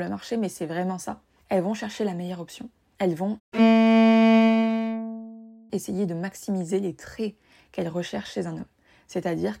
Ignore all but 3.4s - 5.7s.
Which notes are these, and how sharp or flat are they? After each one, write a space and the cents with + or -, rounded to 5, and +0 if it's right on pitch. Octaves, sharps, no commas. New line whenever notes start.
A3 +35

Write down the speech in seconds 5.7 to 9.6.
essayer de maximiser les traits qu'elles recherchent chez un homme. C'est-à-dire